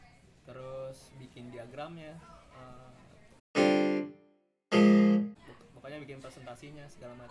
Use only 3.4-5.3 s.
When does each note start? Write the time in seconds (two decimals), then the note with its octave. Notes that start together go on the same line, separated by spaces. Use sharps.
3.55 D3 G3 C4 F4
4.72 A#2 F3 G#3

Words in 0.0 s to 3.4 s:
terus bikin diagramnya pok-